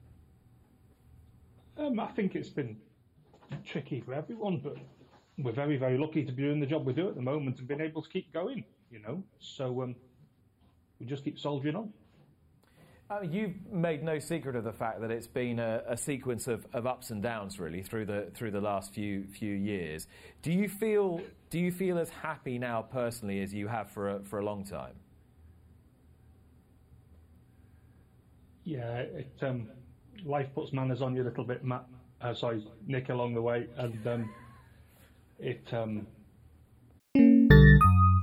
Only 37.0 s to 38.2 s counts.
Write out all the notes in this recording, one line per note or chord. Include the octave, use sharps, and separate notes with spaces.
A#3 C#4
B1 D3 G3 A4 A6 A#6
F#2 D#6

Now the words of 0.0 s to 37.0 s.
Um, I think it's been tricky for everyone, but we're very very lucky to be doing the job we do at the moment and being able to keep going. You know, so um, we just keep soldiering on. Uh, you've made no secret of the fact that it's been a, a sequence of, of, ups and downs, really, through the through the last few few years. Do you feel do you feel as happy now personally as you have for a, for a long time? Yeah, it, um, life puts manners on you a little bit, Matt. Uh, sorry, Nick, along the way, and um, it um,